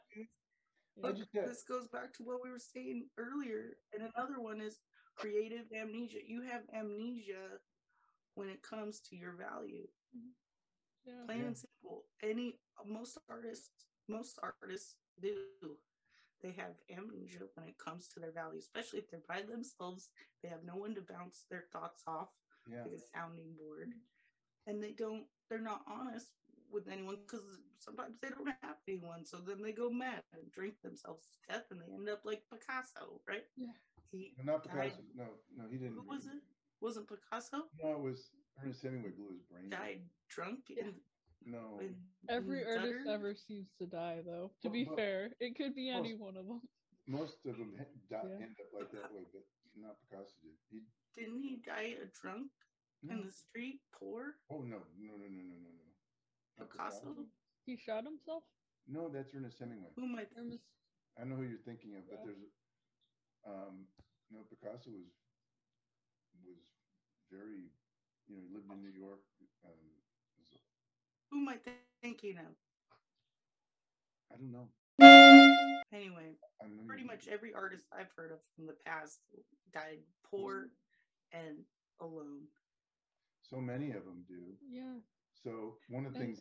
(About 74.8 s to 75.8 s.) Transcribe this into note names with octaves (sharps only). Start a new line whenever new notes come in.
C#4 F5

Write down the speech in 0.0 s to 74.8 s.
Yeah. I Look, just got- this goes back to what we were saying earlier. And another one is creative amnesia. You have amnesia when it comes to your value. Mm-hmm. Yeah. Plain Yeah. and simple. Any most artists, most artists do. They have amnesia when it comes to their value, especially if they're by themselves. They have no one to bounce their thoughts off, Yeah. like a sounding board. And they don't, they're not honest with anyone because sometimes they don't have anyone. So then they go mad and drink themselves to death and they end up like Picasso, right? Yeah. He But Not died- Picasso. No, no, he didn't. Who was it? Wasn't Picasso? No, it was Ernest Hemingway blew his brain. out. Died drunk in, No. Every in artist ever seems to die, though. To be well, fair, it could be any most- one of them. Most of them ha- di- Yeah. end up like that way, but not Picasso did. He, Didn't he die a drunk in the street, poor? Oh no, no, no, no, no, no, no. Not Picasso? He shot himself. No, that's Ernest Hemingway. Who am I? Or was- I know who you're thinking of, but Yeah. there's, um, no, Picasso was was very, you know, he lived in New York. Um, was- Who might I th- thinking of? I don't know.